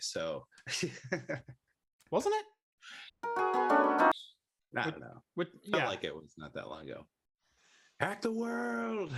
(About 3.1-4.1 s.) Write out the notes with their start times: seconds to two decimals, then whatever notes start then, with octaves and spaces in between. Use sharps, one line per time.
3.23 A#4
3.36 F#4 G#4
3.54 B3 G#4 B4
3.69 A3 C#4 D4 F#4
3.84 A#5
3.98 B3 C4 D#4 F4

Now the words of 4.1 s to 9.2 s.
I don't know. What, Felt like it was not that long ago. Hack the world.